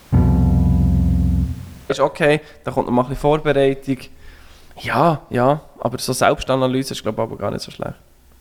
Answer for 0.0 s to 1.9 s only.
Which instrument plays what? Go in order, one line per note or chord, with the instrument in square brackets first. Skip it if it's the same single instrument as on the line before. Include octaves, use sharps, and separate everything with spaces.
[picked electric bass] C2 F2 B2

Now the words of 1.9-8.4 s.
weißt du, okay, da kommt noch mal ein bisschen Vorbereitung. Ja, ja, aber so Selbstanalyse ist, glaube ich, aber gar nicht so schlecht.